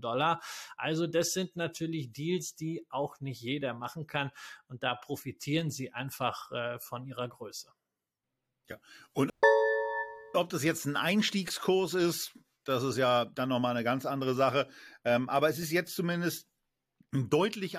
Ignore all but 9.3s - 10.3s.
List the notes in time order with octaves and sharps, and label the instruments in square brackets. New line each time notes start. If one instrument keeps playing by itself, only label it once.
[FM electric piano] A4 C#5 A#5 A6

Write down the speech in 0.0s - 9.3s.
Dollar. Also das sind natürlich Deals, die auch nicht jeder machen kann. Und da profitieren sie einfach äh, von ihrer Größe. Ja. Und